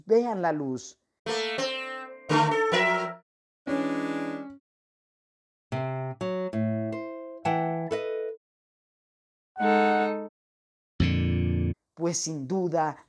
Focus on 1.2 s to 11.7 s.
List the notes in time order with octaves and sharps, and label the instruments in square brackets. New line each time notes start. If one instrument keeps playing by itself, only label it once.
[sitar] A3 A#3
C4
D3 A3 A#4
A4
F3 A#4 E5
[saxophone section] E3 G#3 D4 [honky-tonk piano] C#4
[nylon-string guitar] C3 C4
F#3
A2
C5
E3 F#5 G5 A5
A4 B4 D#5
[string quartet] G#3 D#4 A4 [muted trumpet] F#5
[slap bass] F2 A#2 D3